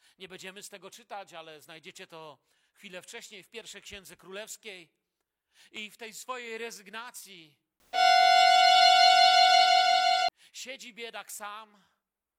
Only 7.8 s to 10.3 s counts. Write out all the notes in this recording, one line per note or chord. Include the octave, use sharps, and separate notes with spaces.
F5 F#5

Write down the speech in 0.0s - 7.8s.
Nie będziemy z tego czytać, ale znajdziecie to chwilę wcześniej w pierwszej księdze królewskiej. I w tej swojej rezygnacji